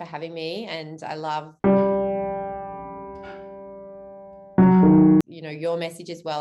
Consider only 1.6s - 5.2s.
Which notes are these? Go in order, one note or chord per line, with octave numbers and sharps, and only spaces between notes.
G3
F#3
D#3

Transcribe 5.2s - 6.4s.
you know your message as well.